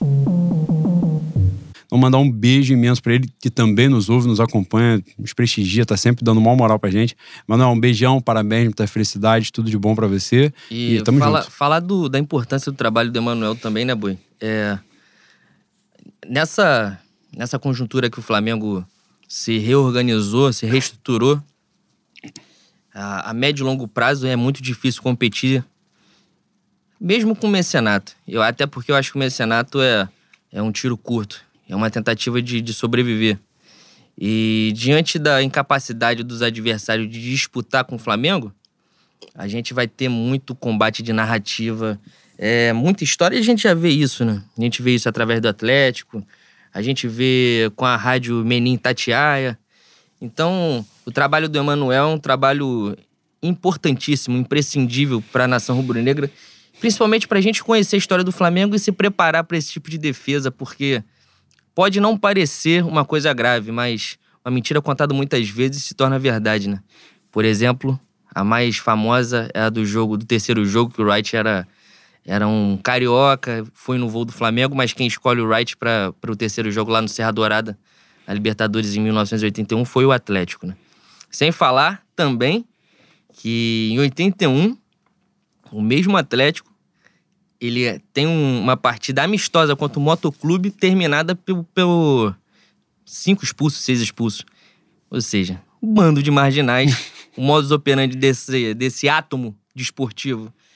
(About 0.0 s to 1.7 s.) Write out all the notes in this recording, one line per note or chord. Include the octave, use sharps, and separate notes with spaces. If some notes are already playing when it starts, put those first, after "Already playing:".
C#3
F3
D#3
D#3
F3
D#3
F#2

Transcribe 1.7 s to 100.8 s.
Vou mandar um beijo imenso pra ele, que também nos ouve, nos acompanha, nos prestigia, tá sempre dando uma moral pra gente. Manuel, um beijão, parabéns, muita felicidade, tudo de bom pra você. E, E tamo fala, junto. falar do- da importância do trabalho do Emanuel também, né, Bui? É, nessa, nessa conjuntura que o Flamengo se reorganizou, se reestruturou, A, a médio e longo prazo é muito difícil competir, mesmo com o mecenato. Eu, até porque eu acho que o mecenato é, é um tiro curto, é uma tentativa de, de sobreviver. E diante da incapacidade dos adversários de disputar com o Flamengo, a gente vai ter muito combate de narrativa, é, muita história, e a gente já vê isso, né? A gente vê isso através do Atlético, a gente vê com a rádio Menin Tatiaia. Então, o trabalho do Emanuel é um trabalho importantíssimo, imprescindível para a nação rubro-negra, principalmente para a gente conhecer a história do Flamengo e se preparar para esse tipo de defesa, porque pode não parecer uma coisa grave, mas uma mentira contada muitas vezes se torna verdade, né? Por exemplo, a mais famosa é a do jogo, do terceiro jogo, que o Wright era, era um carioca, foi no voo do Flamengo, mas quem escolhe o Wright para o terceiro jogo lá no Serra Dourada, na Libertadores em 1981, foi o Atlético, né? Sem falar também que em 81, o mesmo Atlético ele tem um, uma partida amistosa contra o Motoclube terminada pelo, pelo cinco expulsos, seis expulsos. Ou seja, um bando de marginais. o modus operandi desse, desse átomo desportivo